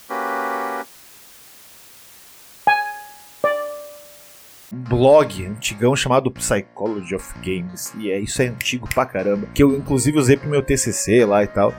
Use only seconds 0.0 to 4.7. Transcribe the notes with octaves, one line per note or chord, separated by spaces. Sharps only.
A#3 C#4 F#4 G4 B4
G#5
D5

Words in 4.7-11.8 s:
blog antigão chamado Psychology of Games. E é, isso é antigo pra caramba. Que eu inclusive usei pro meu TCC lá e tal.